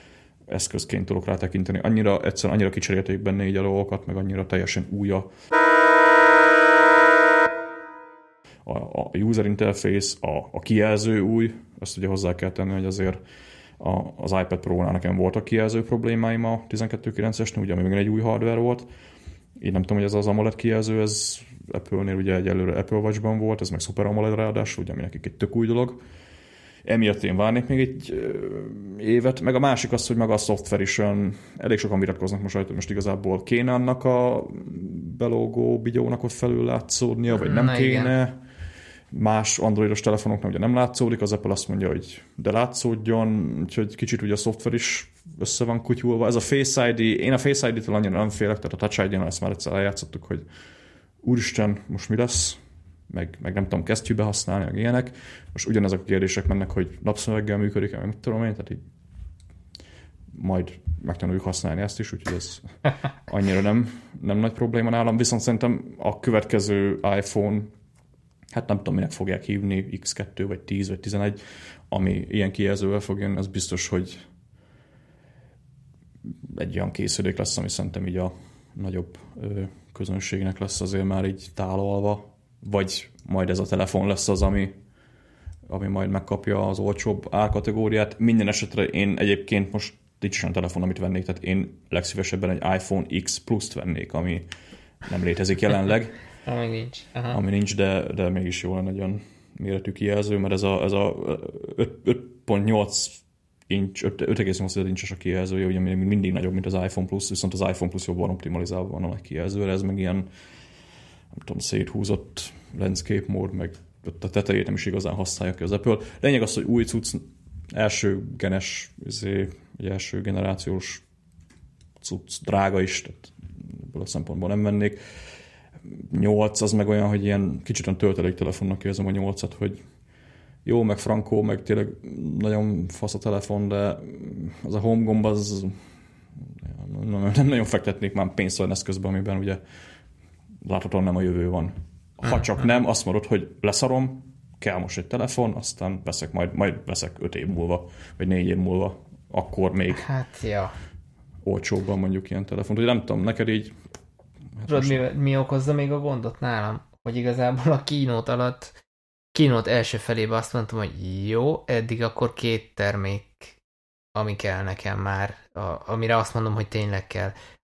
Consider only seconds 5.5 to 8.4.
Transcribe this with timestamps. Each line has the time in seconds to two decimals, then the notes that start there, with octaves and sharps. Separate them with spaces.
5.52 D#4 E4 A#4 B4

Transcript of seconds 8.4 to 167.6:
a, a user interface, a, a kijelző új, azt ugye hozzá kell tenni, hogy azért a, az iPad Pro-nál nekem voltak kijelző problémáim a 12.9-esnél, ugye még egy új hardware volt, én nem tudom, hogy ez az AMOLED kijelző, ez Apple-nél ugye egyelőre Apple Watch-ban volt, ez meg Super AMOLED ráadásul, ugye, ami nekik egy tök új dolog. Emiatt én várnék még egy évet, meg a másik az, hogy maga a szoftver is olyan, elég sokan vitatkoznak most hogy most igazából kéne annak a belógó bigyónak ott felül látszódnia, vagy nem Na, kéne. Igen Más androidos telefonoknak ugye nem látszódik, az Apple azt mondja, hogy de látszódjon, úgyhogy kicsit ugye a szoftver is össze van kutyulva. Ez a Face ID, én a Face ID-től annyira nem félek, tehát a Touch ID-nál ezt már egyszer eljátszottuk, hogy úristen, most mi lesz? Meg, meg nem tudom kesztyűbe használni, meg ilyenek. Most ugyanezek a kérdések mennek, hogy napszöveggel működik, meg mit tudom én, tehát így majd megtanuljuk használni ezt is, úgyhogy ez annyira nem, nem nagy probléma nálam. Viszont szerintem a következő iPhone hát nem tudom, minek fogják hívni, X2 vagy 10 vagy 11, ami ilyen kijelzővel fog jönni, az biztos, hogy egy olyan készülék lesz, ami szerintem így a nagyobb közönségnek lesz azért már így tálalva, vagy majd ez a telefon lesz az, ami, ami majd megkapja az olcsóbb árkategóriát. Minden esetre én egyébként most nincs olyan telefon, amit vennék, tehát én legszívesebben egy iPhone X Plus-t vennék, ami nem létezik jelenleg. Ami nincs. Aha. Ami nincs, de, de mégis jó olyan méretű kijelző, mert ez a, ez a 5.8 inch, 5,8 incses a kijelzője, ugye még mindig nagyobb, mint az iPhone Plus, viszont az iPhone Plus jobban optimalizálva van a nagy kijelzőre, ez meg ilyen nem tudom, széthúzott landscape mód, meg a tetejét nem is igazán használja ki az Apple. Lényeg az, hogy új cucc, első genes, izé, egy első generációs cucc, drága is, tehát ebből a szempontból nem vennék. 8 az meg olyan, hogy ilyen kicsit olyan tölteléktelefonnak érzem a 8-at, hogy jó, meg frankó, meg tényleg nagyon fasz a telefon, de az a home gomb az nem nagyon fektetnék már pénzt olyan eszközben, amiben ugye láthatóan nem a jövő van. Ha csak nem, azt mondod, hogy leszarom, kell most egy telefon, aztán veszek, majd, majd veszek öt év múlva, vagy négy év múlva, akkor még Hát, ja. olcsóbban mondjuk ilyen telefont. Hogy nem tudom, neked így... Tudod, mi, mi okozza még a gondot nálam? Hogy igazából a kínót alatt, kínót első felében azt mondtam, hogy jó, eddig akkor két termék, ami kell nekem már, a, amire azt mondom, hogy tényleg kell.